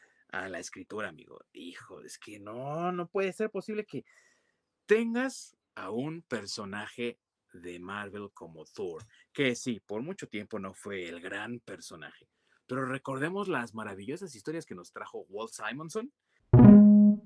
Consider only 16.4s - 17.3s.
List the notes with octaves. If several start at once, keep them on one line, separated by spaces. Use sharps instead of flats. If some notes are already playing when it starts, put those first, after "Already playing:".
B2
B3
G#3